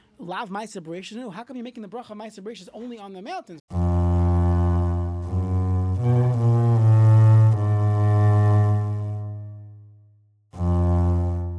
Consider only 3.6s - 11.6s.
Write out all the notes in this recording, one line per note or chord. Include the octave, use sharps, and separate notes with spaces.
F2
F#2
B2
A#2
A2
G#2
F2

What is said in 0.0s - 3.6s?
Lav Maisa Bereshis. How come you're making the bracha Maisa Bereshis only on the mountains?